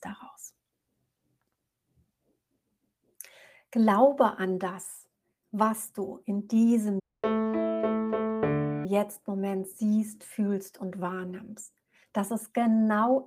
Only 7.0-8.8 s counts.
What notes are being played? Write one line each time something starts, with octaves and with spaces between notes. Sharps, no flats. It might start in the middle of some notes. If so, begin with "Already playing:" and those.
A3
E4
A3
A3
D3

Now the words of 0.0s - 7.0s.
daraus. Glaube an das, was du in diesem